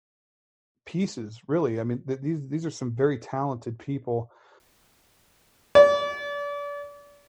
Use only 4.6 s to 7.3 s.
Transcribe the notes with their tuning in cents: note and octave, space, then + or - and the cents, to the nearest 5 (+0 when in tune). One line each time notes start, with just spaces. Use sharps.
D5 -35